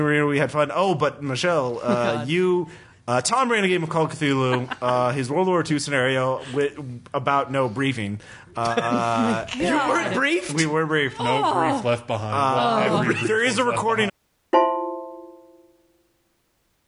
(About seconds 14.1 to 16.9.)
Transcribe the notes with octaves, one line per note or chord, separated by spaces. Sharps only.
E4 F4 C5 E5 A5 C6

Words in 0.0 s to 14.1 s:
we, we had fun. Oh, but Michelle, uh, God. you, uh, Tom ran a game of Call of Cthulhu, uh, his World War II scenario with, about no briefing. Uh, You weren't briefed? we were briefed. No brief left behind. Well, every grief there is a recording